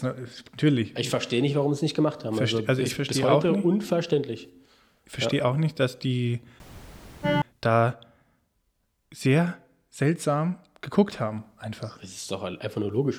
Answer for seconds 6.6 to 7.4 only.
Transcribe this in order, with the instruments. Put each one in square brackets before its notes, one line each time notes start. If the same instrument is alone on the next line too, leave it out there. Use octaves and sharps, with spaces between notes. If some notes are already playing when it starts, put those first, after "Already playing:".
[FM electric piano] C#3 E3 F#3 [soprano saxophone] D4